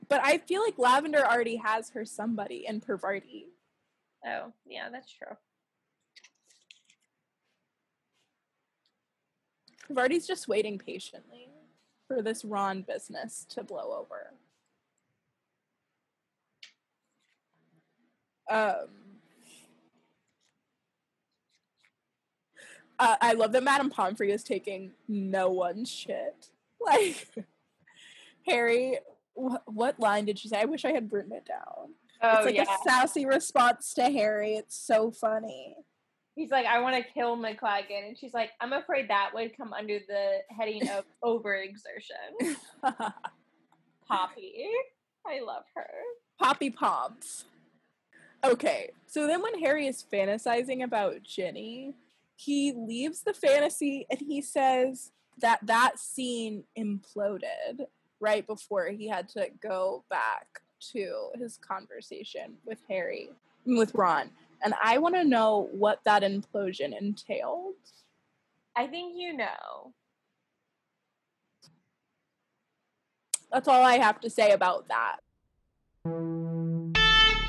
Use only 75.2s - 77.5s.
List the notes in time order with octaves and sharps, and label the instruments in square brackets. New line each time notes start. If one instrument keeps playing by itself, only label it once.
[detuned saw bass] E3
[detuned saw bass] D1 [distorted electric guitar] A4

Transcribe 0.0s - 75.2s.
But I feel like Lavender already has her somebody in Parvati. Oh, yeah, that's true. Parvati's just waiting patiently for this Ron business to blow over. Um, uh, I love that Madame Pomfrey is taking no one's shit. Like, Harry, wh- what line did she say? I wish I had written it down. Oh, it's like yeah. a sassy response to Harry. It's so funny. He's like, I want to kill McLaggen. And she's like, I'm afraid that would come under the heading of overexertion. Poppy. I love her. Poppy Poms. Okay, so then when Harry is fantasizing about Ginny, he leaves the fantasy and he says that that scene imploded right before he had to go back to his conversation with Harry, with Ron. And I want to know what that implosion entailed. I think you know. That's all I have to say about that.